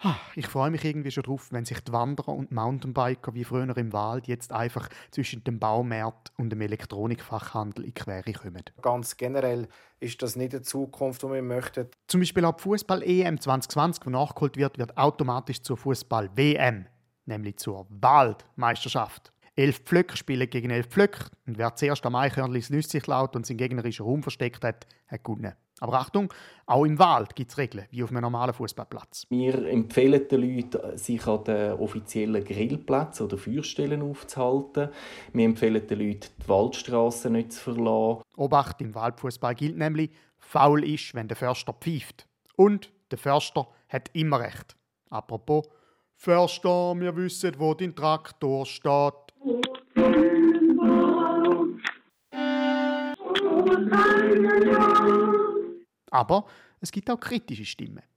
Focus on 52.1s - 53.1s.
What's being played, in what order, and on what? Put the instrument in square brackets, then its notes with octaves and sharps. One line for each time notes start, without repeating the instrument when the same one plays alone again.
[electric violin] C4 [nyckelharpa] D4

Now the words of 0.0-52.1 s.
Ich freue mich irgendwie schon drauf, wenn sich die Wanderer und Mountainbiker wie früher im Wald jetzt einfach zwischen dem Baumarkt und dem Elektronikfachhandel in Quere kommen. Ganz generell ist das nicht die Zukunft, die wir möchten. Zum Beispiel ab Fußball-EM 2020, die nachgeholt wird, wird automatisch zur Fußball-WM, nämlich zur Waldmeisterschaft. Elf Pflöcke spielen gegen elf Pflöcke und wer zuerst am Eichhörnchen das Nüsse sich laut und seinen gegnerischen Raum versteckt hat, hat gewonnen. Aber Achtung, auch im Wald gibt es Regeln, wie auf einem normalen Fußballplatz. Wir empfehlen den Leuten, sich an den offiziellen Grillplätzen oder Feuerstellen aufzuhalten. Wir empfehlen den Leuten, die Waldstraße nicht zu verlassen. Obacht, im Waldfußball gilt nämlich, faul ist, wenn der Förster pfeift. Und der Förster hat immer recht. Apropos, Förster, wir wissen, wo dein Traktor steht.